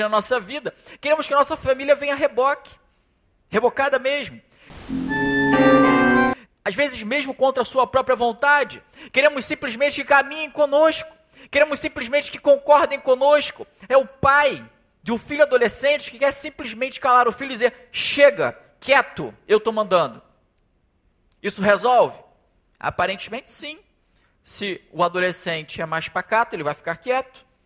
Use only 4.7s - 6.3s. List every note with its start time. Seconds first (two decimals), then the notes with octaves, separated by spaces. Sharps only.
4.88 F1
5.10 C#3 A5
5.53 D3 C4 G4
5.83 B2 B3 C5
6.16 G5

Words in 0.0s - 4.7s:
na nossa vida. Queremos que a nossa família venha a reboque, rebocada mesmo.